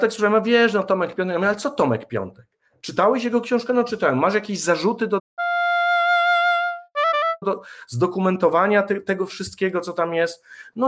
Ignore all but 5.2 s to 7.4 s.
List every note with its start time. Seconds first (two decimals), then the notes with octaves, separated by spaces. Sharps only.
5.39 F5
6.96 D5
7.04 E5
7.13 D5
7.23 E5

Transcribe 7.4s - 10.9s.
do zdokumentowania te, tego wszystkiego, co tam jest? No